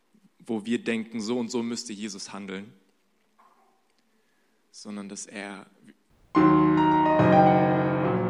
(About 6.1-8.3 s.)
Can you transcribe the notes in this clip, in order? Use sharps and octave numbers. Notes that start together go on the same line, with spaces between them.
D#2 D#3 F#3 C6
A#5
A#5
D#5
F#1 F#2 D#3 F#3 D#5
G5
F#5
A#1 A#2 F#3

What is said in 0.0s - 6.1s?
wo wir denken, so und so müsste Jesus handeln, sondern dass er,